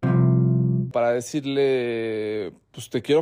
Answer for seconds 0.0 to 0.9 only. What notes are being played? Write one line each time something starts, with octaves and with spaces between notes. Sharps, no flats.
C2 C3 F3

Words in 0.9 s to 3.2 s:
para decirle, pues te quiero